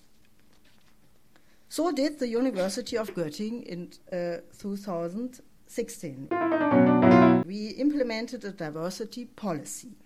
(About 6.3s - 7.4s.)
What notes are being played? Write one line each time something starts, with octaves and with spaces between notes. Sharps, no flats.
F4
E4
D#4
D4
B2 F#3 C#4
D4
B2 F#3 E4
F4
E4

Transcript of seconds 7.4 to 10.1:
We implemented a diversity policy.